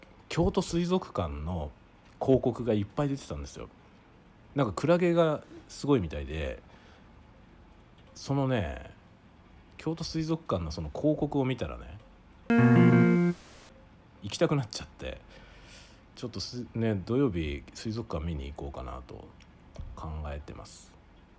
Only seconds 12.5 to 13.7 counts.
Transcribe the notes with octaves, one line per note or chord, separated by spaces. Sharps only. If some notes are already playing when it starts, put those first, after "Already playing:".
Already playing: A#3
B2
F3
F3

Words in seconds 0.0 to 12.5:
京都水族館の広告がいっぱい出てたんですよ。なんかクラゲがすごいみたいでそのね京都水族館のその広告を見たらね